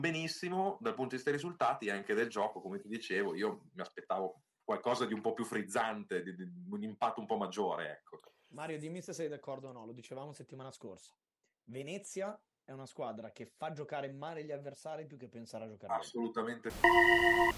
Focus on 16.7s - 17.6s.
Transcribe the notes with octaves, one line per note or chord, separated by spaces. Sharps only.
F4 A#5 B5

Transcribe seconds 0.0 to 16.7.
benissimo dal punto di vista dei risultati e anche del gioco, come ti dicevo, io mi aspettavo qualcosa di un po' più frizzante, di, di un impatto un po' maggiore, ecco. Mario, dimmi se sei d'accordo o no, lo dicevamo settimana scorsa. Venezia è una squadra che fa giocare male gli avversari più che pensare a giocare bene. Assolutamente